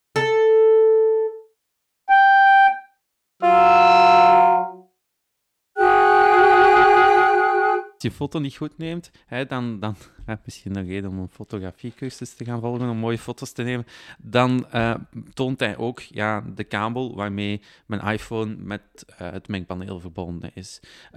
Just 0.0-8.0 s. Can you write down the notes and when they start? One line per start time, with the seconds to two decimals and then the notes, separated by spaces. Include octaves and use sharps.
0.16 A4
2.09 G5
3.43 F#3 F4 E6
5.77 F#4 G#4 G5 F#6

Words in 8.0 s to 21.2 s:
je foto niet goed neemt, hè, dan, dan hè, misschien een reden om een fotografiecursus te gaan volgen, om mooie foto's te nemen, dan eh, toont hij ook ja, de kabel waarmee mijn iPhone met eh, het mengpaneel verbonden is.